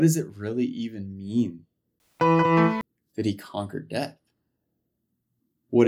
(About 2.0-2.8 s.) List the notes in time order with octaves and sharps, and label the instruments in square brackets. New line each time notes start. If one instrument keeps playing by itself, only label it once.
[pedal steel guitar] E3 [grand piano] B4
[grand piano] B4
[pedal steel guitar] E3
[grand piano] A3